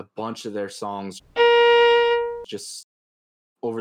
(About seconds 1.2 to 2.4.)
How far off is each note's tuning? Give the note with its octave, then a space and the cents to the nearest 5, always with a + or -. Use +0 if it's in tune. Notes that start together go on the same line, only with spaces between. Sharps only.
A#4 +25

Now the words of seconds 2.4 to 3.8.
just over